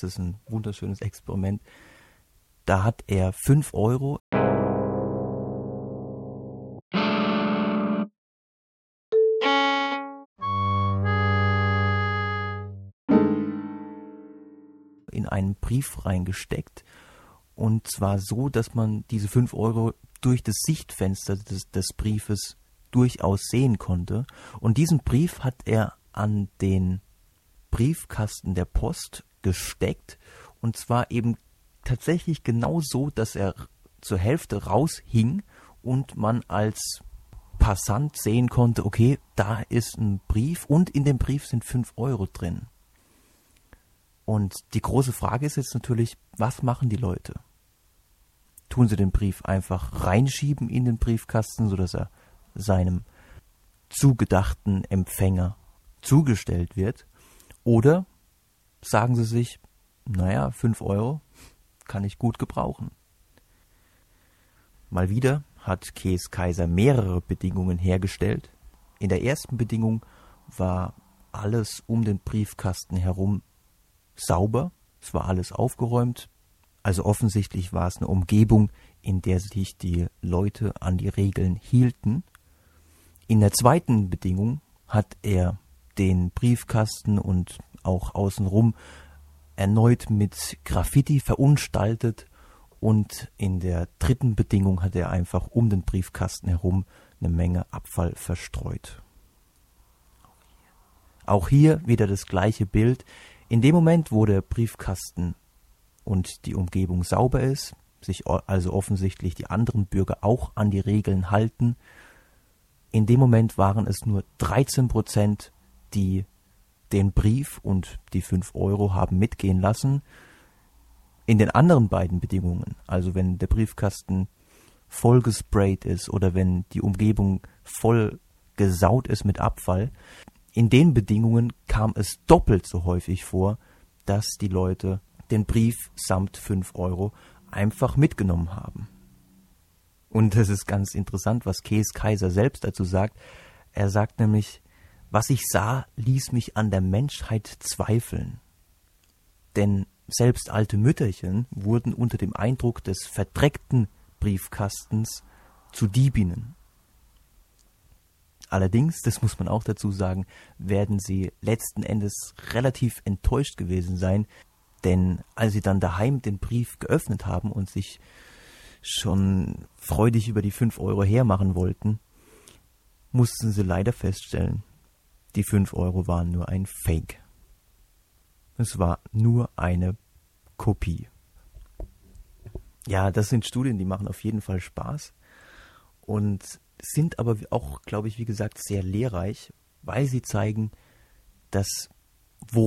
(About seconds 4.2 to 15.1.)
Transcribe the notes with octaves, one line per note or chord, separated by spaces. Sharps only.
C2 G#2 E4 B4
F#3 G#3 A3 D4
A4
C#4
G2 C#6
G#4
G2 D#3 G#3 A3